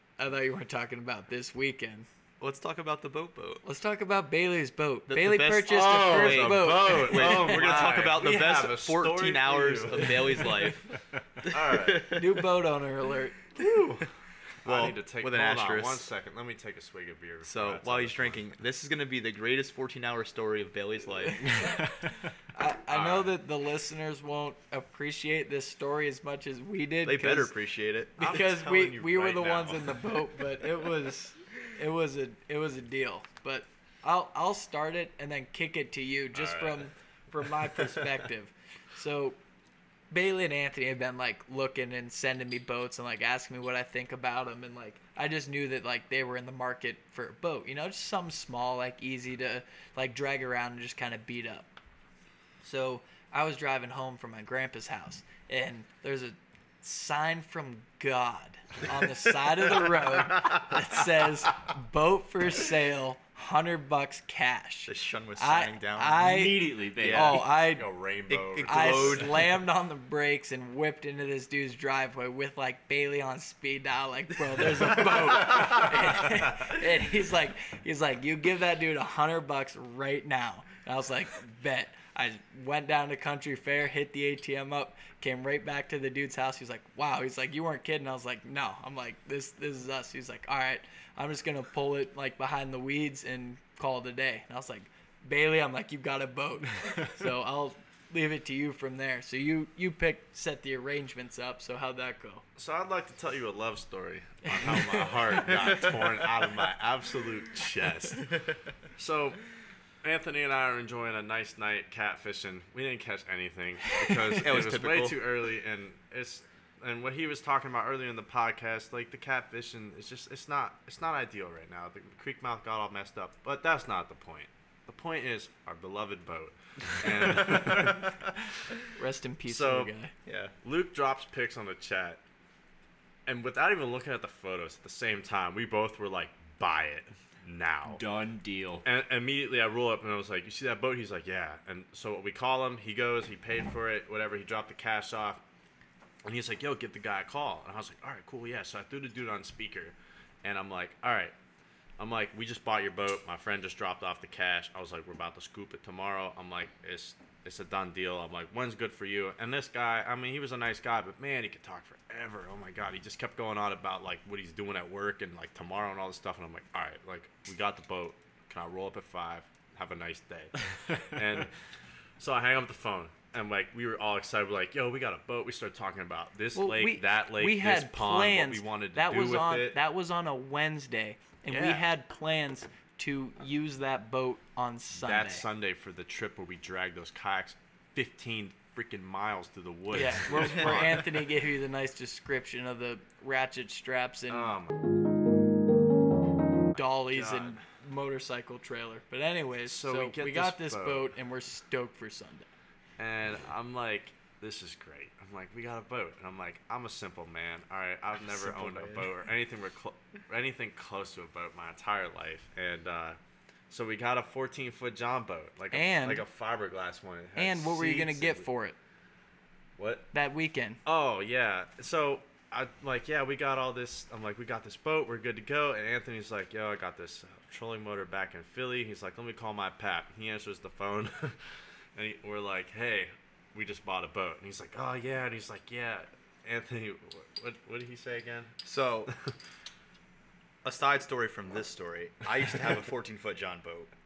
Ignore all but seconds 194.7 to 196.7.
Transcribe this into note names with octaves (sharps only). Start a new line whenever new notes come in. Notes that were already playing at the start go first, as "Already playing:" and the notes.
Already playing: D#3 G#4
G#2 F4
D#4
G#2 A#3
D#3 A#3
C#4
F2 C#4
D#4
F3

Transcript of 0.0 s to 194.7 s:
I thought you were talking about this weekend. Let's talk about the boat boat. Let's talk about Bailey's boat. The- the Bailey best- purchased Oh, the first the boat. boat. Wait, Oh we're gonna talk about the We best 14 hours of Bailey's life. all right. New boat owner alert. I Well, need to take with an hold on asterisk. one second. Let me take a swig of beer. So while he's this drinking, this is gonna be the greatest 14 hour story of Bailey's life. I, I know Alright. that the listeners won't appreciate this story as much as we did. They better appreciate it. Because telling we you we were the now. ones in the boat, but it was it was a it was a deal. But I'll I'll start it and then kick it to you just right. from from my perspective. so Bailey and Anthony have been like looking and sending me boats and like asking me what I think about them and like I just knew that like they were in the market for a boat, you know, just something small like easy to like drag around and just kind of beat up. So I was driving home from my grandpa's house, and there's a sign from God on the side of the road that says "Boat for sale, hundred bucks cash." The sun was I- shining down. I- Immediately, baby. Yeah. Oh, I a rainbow. It- it I slammed on the brakes and whipped into this dude's driveway with like Bailey on speed dial. Like, bro, there's a boat. and, and he's like, he's like, you give that dude a hundred bucks right now. And I was like, bet. I went down to Country Fair, hit the ATM up, came right back to the dude's house. He's like, "Wow." He's like, "You weren't kidding." I was like, "No." I'm like, "This, this is us." He's like, "All right, I'm just gonna pull it like behind the weeds and call it a day." And I was like, "Bailey," I'm like, "You've got a boat." so I'll leave it to you from there. So you you pick set the arrangements up. So how'd that go? So I'd like to tell you a love story on how my heart got torn out of my absolute chest. So Anthony and I are enjoying a nice night catfishing. We didn't catch anything because it was was, way too early and it's and what he was talking about earlier in the podcast, like the catfishing is just it's not it's not ideal right now. The creek mouth got all messed up. But that's not the point. The point is our beloved boat. And Rest in peace, So- guy. yeah. Luke drops pics on the chat, and without even looking at the photos at the same time, we both were like, "Buy it now!" Done deal. And immediately I roll up and I was like, "You see that boat?" He's like, "Yeah." And so we call him. He goes. He paid for it. Whatever. He dropped the cash off, and he's like, "Yo, give the guy a call." And I was like, "All right, cool, yeah." So I threw the dude on speaker, and I'm like, "All right." I'm like, we just bought your boat. My friend just dropped off the cash. I was like, we're about to scoop it tomorrow. I'm like, it's it's a done deal. I'm like, when's good for you? And this guy, I mean, he was a nice guy, but man, he could talk forever. Oh my god, he just kept going on about like what he's doing at work and like tomorrow and all this stuff. And I'm like, all right, like we got the boat. Can I roll up at five? Have a nice day. and so I hang up the phone. And like we were all excited, we're like, "Yo, we got a boat." We started talking about this Well, lake, we- that lake, we this had pond, plans. what we wanted to that do was with on it. that was on a Wednesday, and we had plans to use that boat on Sunday. That Sunday for the trip where we dragged those kayaks 15 freaking miles through the woods. Yeah, where, where Anthony gave you the nice description of the ratchet straps and Oh